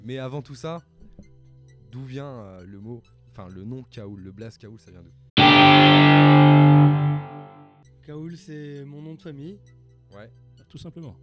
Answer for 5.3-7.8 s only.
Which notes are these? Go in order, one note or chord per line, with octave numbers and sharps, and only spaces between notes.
D3 G4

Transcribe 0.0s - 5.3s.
Mais avant tout ça, d'où vient euh, le mot, enfin le nom Kaoul, le blaze Kaoul, ça vient d'où?